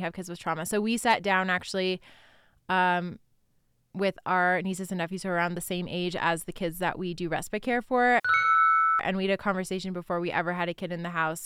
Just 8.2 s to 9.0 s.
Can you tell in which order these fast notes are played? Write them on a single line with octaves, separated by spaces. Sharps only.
F#6 E6 C#7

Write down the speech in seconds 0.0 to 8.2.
you have kids with trauma. So we sat down actually um with our nieces and nephews who are around the same age as the kids that we do respite care for.